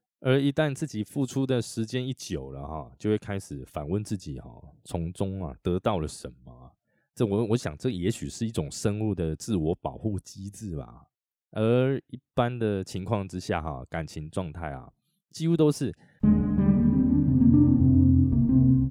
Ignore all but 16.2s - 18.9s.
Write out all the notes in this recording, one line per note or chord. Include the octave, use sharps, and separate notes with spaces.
D#2 D3 G#3
G#3
G3
D#2 D3 A#3
C4
D4
F2 C3 C4
A#3
D4
C4
F2 C3
C2 C3 A#3
C4